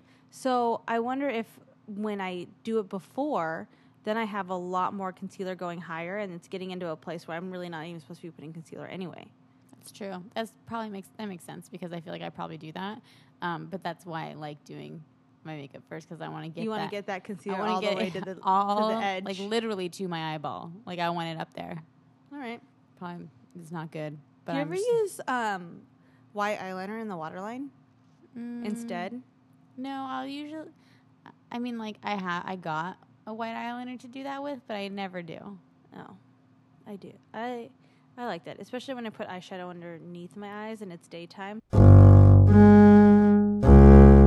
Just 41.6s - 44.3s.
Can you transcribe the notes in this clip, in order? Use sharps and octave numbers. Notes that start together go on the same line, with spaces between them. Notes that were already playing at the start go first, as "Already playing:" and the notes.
G1
G#3
C#2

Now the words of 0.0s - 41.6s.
So I wonder if when I do it before, then I have a lot more concealer going higher, and it's getting into a place where I'm really not even supposed to be putting concealer anyway. That's true. That's probably makes that makes sense because I feel like I probably do that. Um, but that's why I like doing my makeup first because I want to get you want to get that concealer I all to get the way to the all to the edge. like literally to my eyeball. Like I want it up there. all right. Probably it's not good. But do you I'm ever s- use um, white eyeliner in the waterline Mm, instead? No, I'll usually. I mean, like I have, I got a white eyeliner to do that with, but I never do. No, I do. I I like that, especially when I put eyeshadow underneath my eyes and it's daytime.